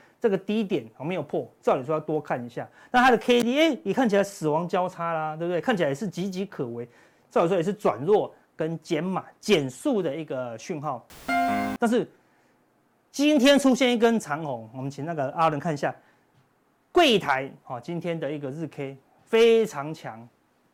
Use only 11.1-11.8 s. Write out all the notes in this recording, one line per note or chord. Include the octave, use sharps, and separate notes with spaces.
C4 F5
G#2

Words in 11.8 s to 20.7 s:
但是今天出现一根长红，我们请那个阿伦看一下 柜台啊，今天的一个日 K 非常强。